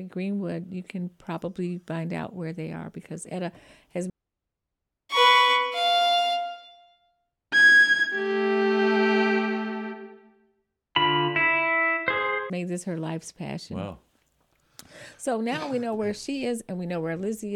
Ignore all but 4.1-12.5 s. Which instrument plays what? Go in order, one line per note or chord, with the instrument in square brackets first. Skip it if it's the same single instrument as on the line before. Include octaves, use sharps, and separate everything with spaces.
[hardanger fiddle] B4 C#6
F5
[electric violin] G#6
A3 G4
[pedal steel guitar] D3 F4 B5
E4
G#4 C5